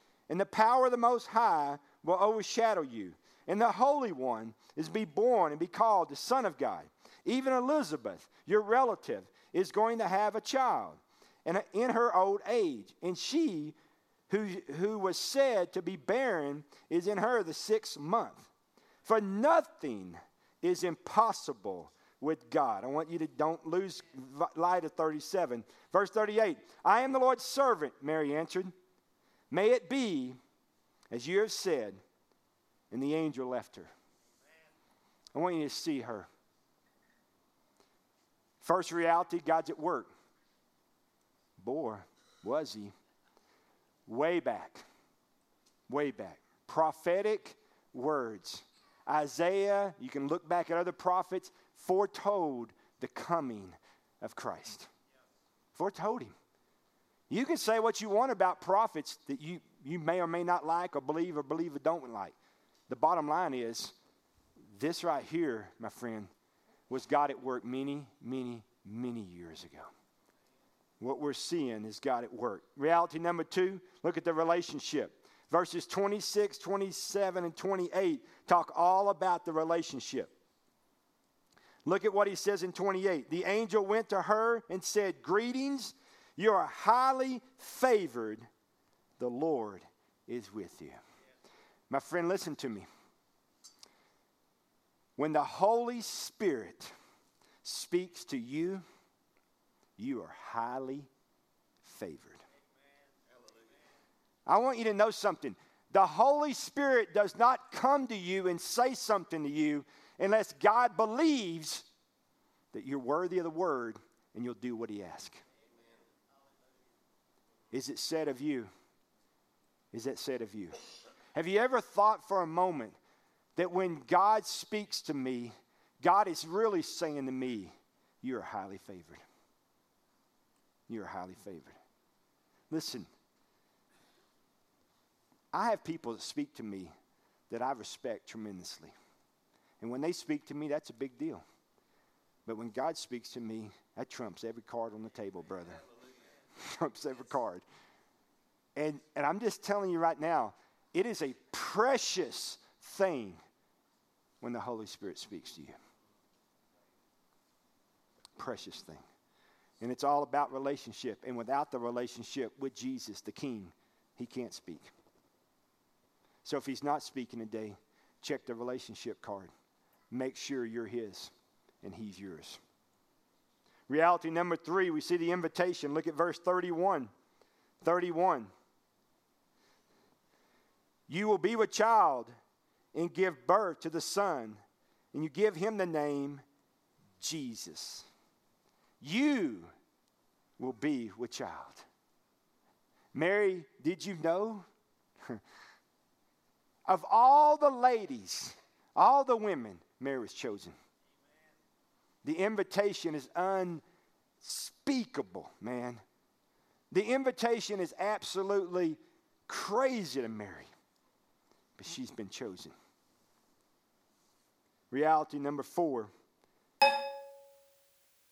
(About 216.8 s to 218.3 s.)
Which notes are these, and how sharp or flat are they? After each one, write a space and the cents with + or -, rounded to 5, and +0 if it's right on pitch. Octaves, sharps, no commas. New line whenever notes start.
C#5 +0 G#5 +25